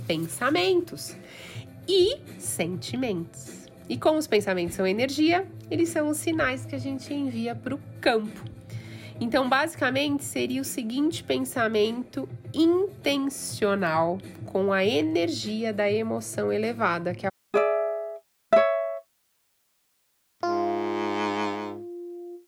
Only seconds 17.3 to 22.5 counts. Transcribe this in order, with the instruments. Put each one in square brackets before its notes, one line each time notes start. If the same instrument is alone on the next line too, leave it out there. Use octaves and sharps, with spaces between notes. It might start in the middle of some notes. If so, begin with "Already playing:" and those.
[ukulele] G#4 D5 E5
C#5 E5
[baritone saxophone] G#2 [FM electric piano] F4